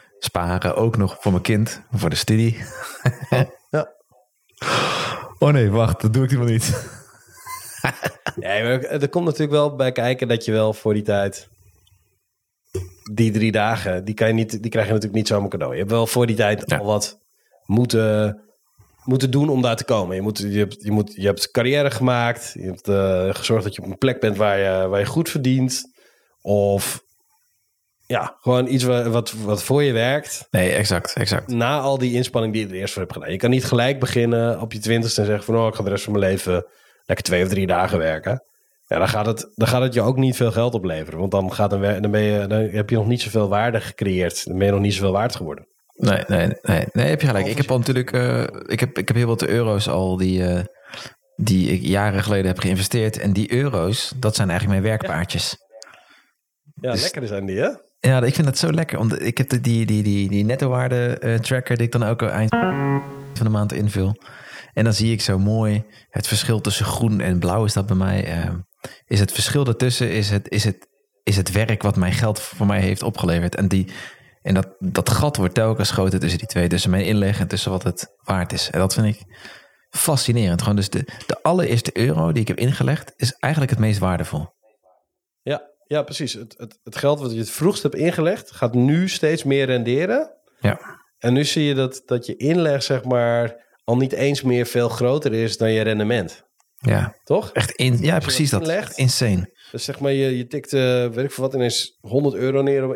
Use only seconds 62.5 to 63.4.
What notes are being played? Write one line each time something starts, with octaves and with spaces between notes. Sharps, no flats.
A#3
F#3
C#3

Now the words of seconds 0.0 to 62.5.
sparen, ook nog voor mijn kind, voor de studie. Ja. Oh nee, wacht, dat doe ik helemaal niet. Maar er komt natuurlijk wel bij kijken dat je wel voor die tijd... Die drie dagen, die, kan je niet, die krijg je natuurlijk niet zomaar cadeau. Je hebt wel voor die tijd Ja. al wat moeten, moeten doen om daar te komen. Je, moet, je, hebt, je, moet, je hebt carrière gemaakt. Je hebt eh, gezorgd dat je op een plek bent waar je, waar je goed verdient. Of ja, gewoon iets wat, wat, voor je werkt. Nee, exact, exact. Na al die inspanning die je er eerst voor hebt gedaan. Je kan niet gelijk beginnen op je twintigste en zeggen van... oh, ik ga de rest van mijn leven lekker twee of drie dagen werken. Ja, dan gaat het, dan gaat het je ook niet veel geld opleveren. Want dan, gaat een, dan, ben je, dan heb je nog niet zoveel waarde gecreëerd. Dan ben je nog niet zoveel waard geworden. Nee, nee, nee, nee, heb je gelijk. Ik heb al natuurlijk, eh, ik, heb, ik heb heel wat euro's al die, eh, die ik jaren geleden heb geïnvesteerd. En die euro's, dat zijn eigenlijk mijn werkpaardjes. Ja, Dus- lekker zijn die, hè? Ja, ik vind dat zo lekker. Want ik heb die, die, die, die netto-waarde eh, tracker die ik dan ook eind